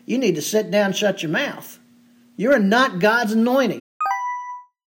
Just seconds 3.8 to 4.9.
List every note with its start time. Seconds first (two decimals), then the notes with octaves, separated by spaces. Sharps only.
4.01 D#6
4.06 G5
4.11 B5